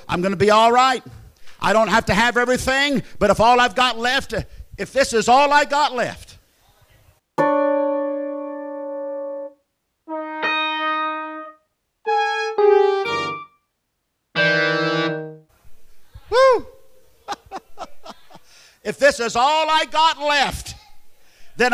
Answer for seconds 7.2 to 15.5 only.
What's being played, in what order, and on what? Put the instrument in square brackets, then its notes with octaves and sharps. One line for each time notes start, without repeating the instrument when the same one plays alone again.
[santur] D4 C#5 D5
[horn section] D#4
[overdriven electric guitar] D#5
[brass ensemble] A4 G#5
[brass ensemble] G4 [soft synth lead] G#4
[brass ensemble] G1 E2 A#4 [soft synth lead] D6
[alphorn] D#3 [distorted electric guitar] E3 [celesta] D5 G6 E7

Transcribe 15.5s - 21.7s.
whoo! if this is all I got left, then